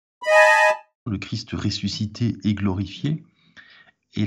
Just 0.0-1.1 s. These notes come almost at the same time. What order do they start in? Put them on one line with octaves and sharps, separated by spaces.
B5 D#5 G#5 A5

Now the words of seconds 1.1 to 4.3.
le Christ ressuscité et glorifié. Et